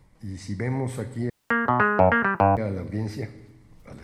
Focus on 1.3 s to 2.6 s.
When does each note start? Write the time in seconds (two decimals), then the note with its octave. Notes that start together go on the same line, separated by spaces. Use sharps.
1.50 A#3
1.68 B2
1.80 G#3
1.99 F#2
2.12 A#3
2.25 G3
2.40 G2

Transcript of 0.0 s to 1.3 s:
Y si vemos aquí